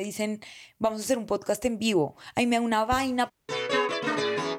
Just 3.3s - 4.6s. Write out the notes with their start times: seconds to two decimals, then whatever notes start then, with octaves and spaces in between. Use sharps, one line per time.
3.49 B2 B3 A4
3.69 B3 G#4 C#5
3.89 E4 B4 D5
4.02 A3 D4
4.17 A2 G#4 D5
4.37 F#2 E3 B3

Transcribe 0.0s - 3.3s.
dicen, vamos a hacer un podcast en vivo. Ahí me da una vaina